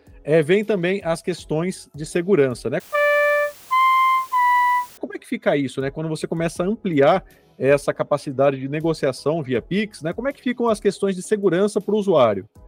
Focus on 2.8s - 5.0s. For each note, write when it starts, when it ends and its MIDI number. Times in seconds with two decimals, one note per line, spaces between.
2.94 3.45 74
3.72 4.22 84
4.33 4.80 83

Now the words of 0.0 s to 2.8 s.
é, vem também as questões de segurança, né?